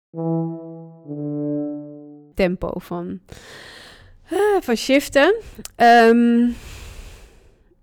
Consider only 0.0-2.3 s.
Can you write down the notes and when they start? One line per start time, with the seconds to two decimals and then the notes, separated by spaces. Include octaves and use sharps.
0.15 E3
1.06 D3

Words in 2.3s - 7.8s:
tempo van, uh, van shiften. Um,